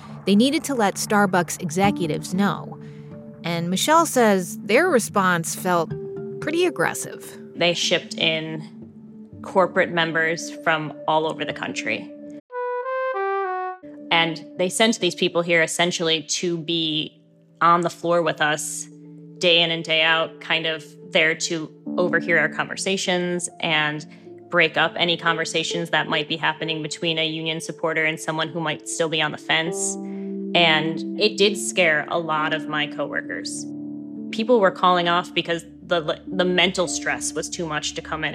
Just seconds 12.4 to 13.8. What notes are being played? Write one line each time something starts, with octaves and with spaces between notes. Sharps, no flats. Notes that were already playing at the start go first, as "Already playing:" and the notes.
B4
C5
G4
F#4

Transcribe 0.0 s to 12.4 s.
they needed to let Starbucks executives know. And Michelle says their response felt pretty aggressive. They shipped in corporate members from all over the country.